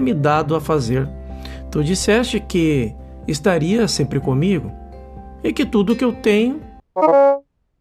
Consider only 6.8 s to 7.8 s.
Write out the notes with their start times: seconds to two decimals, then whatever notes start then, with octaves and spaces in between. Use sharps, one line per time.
6.96 F#3
7.02 D#4
7.07 E3
7.12 C#4